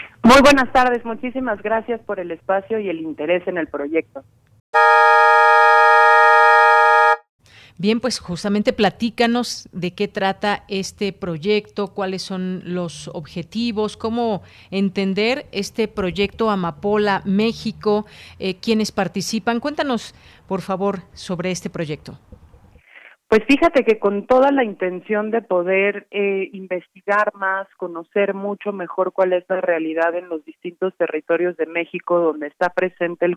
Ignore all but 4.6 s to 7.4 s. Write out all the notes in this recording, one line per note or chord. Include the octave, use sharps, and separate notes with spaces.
A#4 D#5 G#5